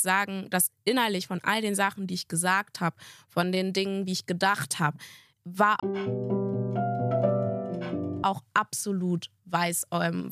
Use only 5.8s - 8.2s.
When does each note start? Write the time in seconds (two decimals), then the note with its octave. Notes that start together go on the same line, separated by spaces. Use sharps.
5.83 G3 G4
6.06 B2
6.30 G3
6.53 B2
6.76 G3 F5
6.99 B2
7.11 E5
7.22 G3 D5
7.47 B2
7.69 F3
7.93 G2